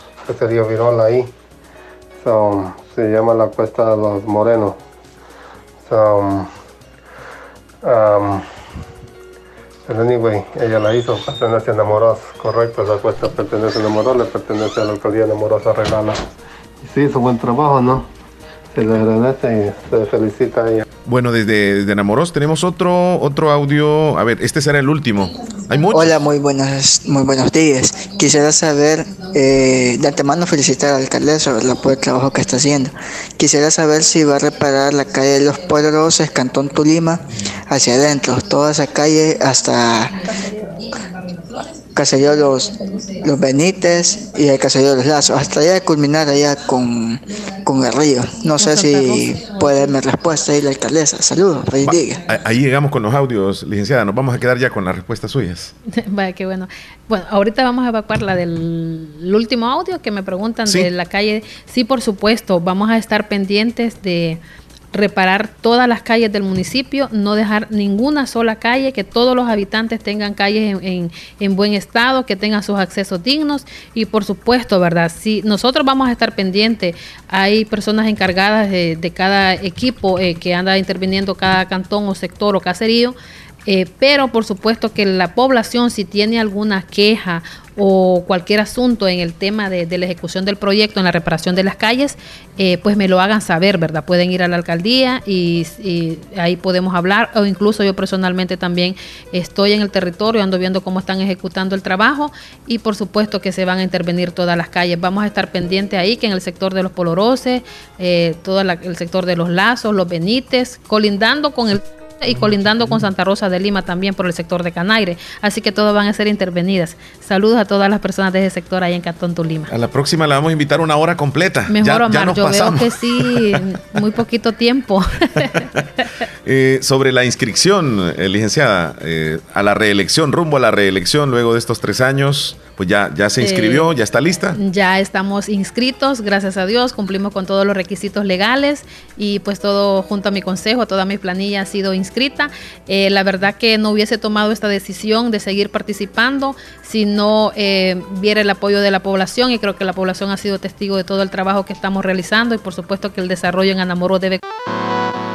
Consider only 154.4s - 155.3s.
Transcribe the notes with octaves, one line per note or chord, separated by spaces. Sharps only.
G4
A4
B4
A2 F#3 B3 C5
B4
A2 F#3 B3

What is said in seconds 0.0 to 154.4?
ese río Virola ahí. So, se llama la cuesta de los morenos. So, um, anyway, ella la hizo, pertenece a Namoros, correcto, esa cuesta pertenece a Namoros, le pertenece a la alcaldía Namoros Arreglala. Y sí, hizo buen trabajo, ¿no? Se le agradece y se felicita a ella. Bueno, desde, desde Namoros tenemos otro, otro audio. A ver, este será el último. ¿Hay Hola, muy buenos, muy buenos días. Quisiera saber, eh, de antemano felicitar al alcaldesa por el trabajo que está haciendo. Quisiera saber si va a reparar la calle de los Poderosos, Cantón Tulima, hacia adentro, toda esa calle hasta Caserío Los, los Benítez y el Caserío Los Lazos, hasta allá de culminar allá con, con el río. No sé si puede darme respuesta ahí la alcaldesa. Saludos, Ahí llegamos con los audios, licenciada. Nos vamos a quedar ya con las respuestas suyas. Vaya, qué bueno. Bueno, ahorita vamos a evacuar la del último audio que me preguntan de la calle. Sí, por supuesto, vamos a estar pendientes de reparar todas las calles del municipio, no dejar ninguna sola calle, que todos los habitantes tengan calles en, buen estado, que tengan sus accesos dignos y por supuesto, ¿verdad? Si nosotros vamos a estar pendientes, hay personas encargadas de, cada equipo eh, que anda interviniendo cada cantón o sector o caserío, eh, pero por supuesto que la población si tiene alguna queja o cualquier asunto en el tema de, la ejecución del proyecto, en la reparación de las calles, eh, pues me lo hagan saber, ¿verdad? Pueden ir a la alcaldía y, ahí podemos hablar, o incluso yo personalmente también estoy en el territorio, ando viendo cómo están ejecutando el trabajo y por supuesto que se van a intervenir todas las calles. Vamos a estar pendientes ahí que en el sector de los Poloroses, eh, todo el sector de los Lazos, los Benites, colindando con el y colindando con Santa Rosa de Lima también por el sector de Canaire. Así que todas van a ser intervenidas. Saludos a todas las personas de ese sector ahí en Cantón Tulima. A la próxima la vamos a invitar una hora completa. Mejor, Omar, yo veo que sí, muy poquito tiempo. Eh, sobre la inscripción, eh, licenciada, eh, a la reelección, rumbo a la reelección luego de estos tres años, pues ya, ya se inscribió, ya está lista. Ya estamos inscritos, gracias a Dios, cumplimos con todos los requisitos legales y pues todo junto a mi consejo, toda mi planilla ha sido inscrita inscrita. Eh, la verdad que no hubiese tomado esta decisión de seguir participando si no eh, viera el apoyo de la población y creo que la población ha sido testigo de todo el trabajo que estamos realizando y por supuesto que el desarrollo en Anamoro debe